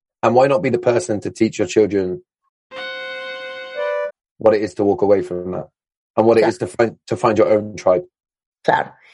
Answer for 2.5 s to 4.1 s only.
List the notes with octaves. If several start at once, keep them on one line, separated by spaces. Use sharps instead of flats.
C5 F#5
B4 D5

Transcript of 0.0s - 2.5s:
And why not be the person to teach your children